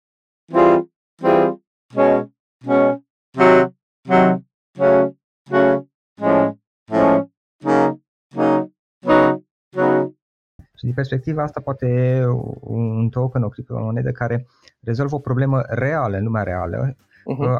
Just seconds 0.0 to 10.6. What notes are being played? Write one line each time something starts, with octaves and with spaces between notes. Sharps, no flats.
E3 G3 C4 F4 G#4
E3 G3 C4 F4 G#4
B2 G#3 C#4
B2 G#3 C#4
C3 D#3 F#3
C3 D#3 F#3
C#3 F#3 A3 C#4 F#4
C#3 F#3 A3 C#4 F#4
A2 F3 G#3 C#4
A2 F3 G#3 C#4
C#3 F#3 A#3 D#4
C#3 F#3 A#3 D#4
C#3 F#3 B3 D#4 F#4
C#3 F#3 B3 D#4 F#4